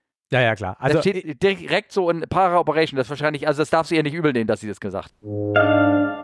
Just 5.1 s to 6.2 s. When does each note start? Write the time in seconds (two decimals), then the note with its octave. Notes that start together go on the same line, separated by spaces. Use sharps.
5.25 G#2
5.56 D4 D#5 F5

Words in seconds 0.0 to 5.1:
Ja, ja, klar. Also Also, da steht direkt so in Para-Operation. Das ist wahrscheinlich, also das darfst du ihr nicht übel nehmen, dass sie das gesagt